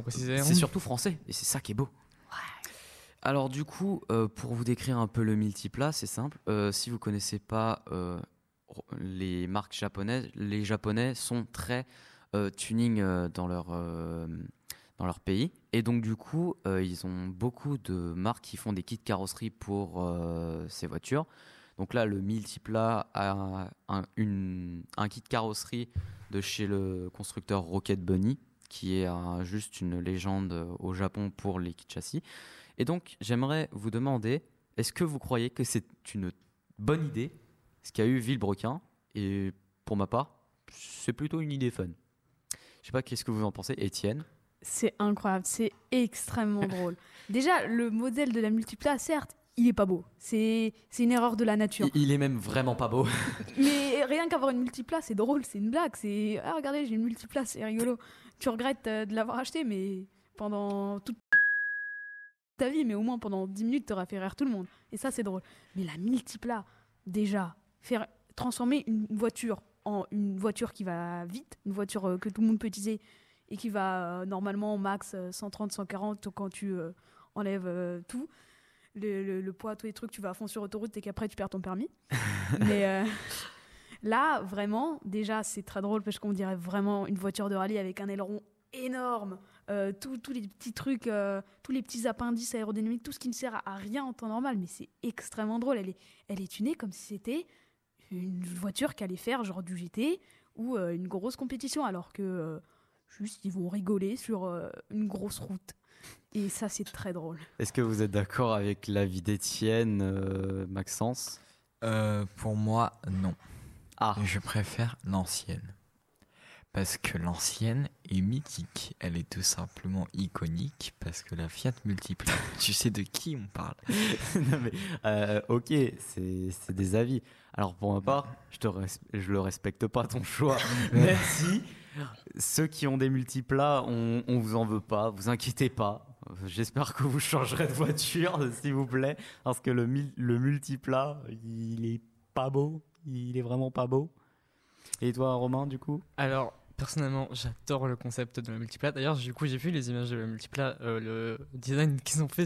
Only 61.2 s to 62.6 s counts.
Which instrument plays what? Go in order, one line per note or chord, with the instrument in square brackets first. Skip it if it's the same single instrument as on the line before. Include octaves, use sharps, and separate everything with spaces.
[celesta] G#6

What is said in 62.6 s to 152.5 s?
ta vie, mais au moins pendant 10 minutes, t'auras fait rire tout le monde. Et ça, c'est drôle. Mais la multipla, déjà, faire transformer une voiture en une voiture qui va vite, une voiture euh, que tout le monde peut utiliser et qui va euh, normalement au max euh, 130, 140 quand tu euh, enlèves euh, tout. Le, le- le poids, tous les trucs, tu vas à fond sur autoroute et qu'après tu perds ton permis. Mais euh, là, vraiment, déjà, c'est très drôle parce qu'on dirait vraiment une voiture de rallye avec un aileron énorme, euh, tous les petits trucs, euh, tous les petits appendices aérodynamiques, tout ce qui ne sert à rien en temps normal, mais c'est extrêmement drôle. Elle est, elle est tunée comme si c'était une voiture qui allait faire genre du GT ou euh, une grosse compétition, alors que euh, juste ils vont rigoler sur euh, une grosse route. Et ça, c'est très drôle. Est-ce que vous êtes d'accord avec l'avis d'Étienne, euh, Maxence? Euh, pour moi, non. Ah, Je préfère l'ancienne. Parce que l'ancienne est mythique. Elle est tout simplement iconique parce que la Fiat Multipla. tu sais de qui on parle? Non, mais, euh, ok, c'est c'est des avis. Alors pour ma part, je te res- je le respecte pas ton choix. Si ceux qui ont des multiplats, on, vous en veut pas, vous inquiétez pas. J'espère que vous changerez de voiture, s'il vous plaît, parce que le multiplat, il est pas beau, il est vraiment pas beau. Et toi, Romain, du coup? Alors, personnellement, j'adore le concept de la multiplat. D'ailleurs, du coup, j'ai vu les images de la multiplat, euh, le design qu'ils ont fait